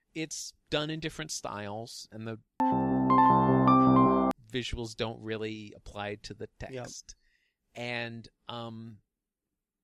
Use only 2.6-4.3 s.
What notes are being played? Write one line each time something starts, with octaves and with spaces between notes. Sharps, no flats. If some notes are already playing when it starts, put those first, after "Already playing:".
Already playing: C4 A5
C2
C3
C4 C6
A5
C2 C6
C3
C4 D6
C2
C6
C3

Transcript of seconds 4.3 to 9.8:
visuals don't really apply to the text. And um,